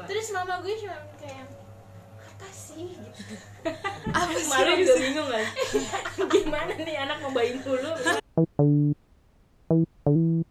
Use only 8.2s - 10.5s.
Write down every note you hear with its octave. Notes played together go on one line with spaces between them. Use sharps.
E3
D3
E3
D3
E3